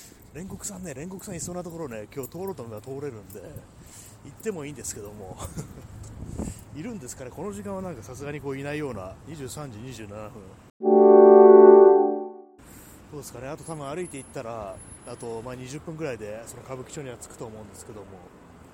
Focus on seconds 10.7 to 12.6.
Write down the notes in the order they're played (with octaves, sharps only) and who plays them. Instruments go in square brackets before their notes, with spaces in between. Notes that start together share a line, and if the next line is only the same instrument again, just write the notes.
[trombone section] A3 D4 F#4 G4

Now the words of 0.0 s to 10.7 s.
煉獄さんね、煉獄さんいそうなところね、今日通ろうと思えば通れるんで、行ってもいいんですけども。いるんですかね、この時間はなんかさすがにこういないような、23時27分、